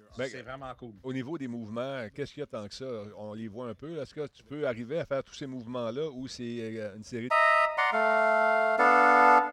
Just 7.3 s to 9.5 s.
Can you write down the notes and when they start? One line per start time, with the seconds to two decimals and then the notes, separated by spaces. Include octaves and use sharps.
7.31 D#5 E5 A#5
7.78 D5 F#5 A#5 C6
7.93 A3 F5
8.79 B3 D4 A4 F5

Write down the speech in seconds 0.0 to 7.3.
Ben, C'est vraiment cool. Au niveau des mouvements, qu'est-ce qu'il y a tant que ça? On les voit un peu. Est-ce que tu peux arriver à faire tous ces mouvements-là ou c'est euh, une série